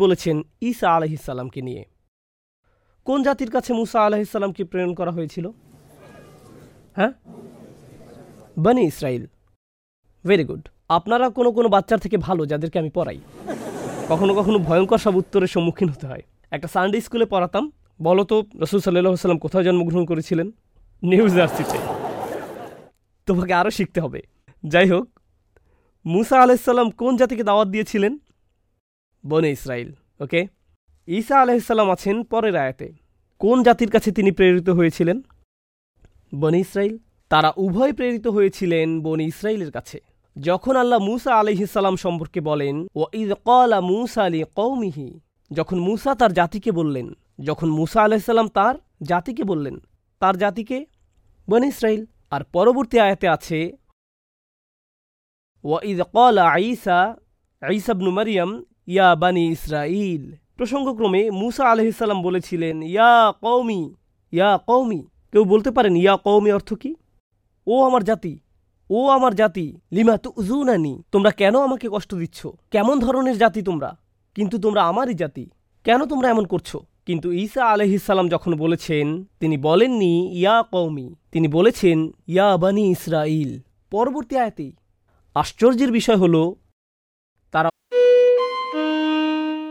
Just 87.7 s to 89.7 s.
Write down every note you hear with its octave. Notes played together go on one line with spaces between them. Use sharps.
B4
C6
D#4